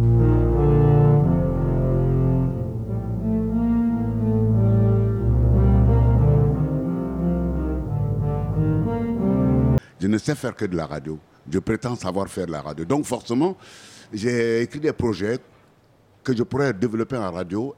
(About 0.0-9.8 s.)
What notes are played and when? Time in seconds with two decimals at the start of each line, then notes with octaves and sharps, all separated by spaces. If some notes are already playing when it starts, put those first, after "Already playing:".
Already playing: A#1 A#2
0.21 D#3
0.54 D3
1.21 F1 F2 C3
1.55 D#3
1.88 F3
2.54 A#1 A2
2.87 G3
3.21 A3
3.55 A#3
3.87 A1 A2
4.21 A3
4.54 G3
5.21 C2 A#2
5.54 G3
5.88 A#3
6.20 D3
6.53 C2 C3 D#3
6.87 F3
7.20 F3
7.54 D#3
7.87 A1 G2 D3
8.20 D3
8.54 D#3
8.87 A#3
9.21 D2 C3 G3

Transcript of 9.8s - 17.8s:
Je ne sais faire que de la radio. Je prétends savoir faire de la radio. Donc forcément, j'ai écrit des projets que je pourrais développer en radio.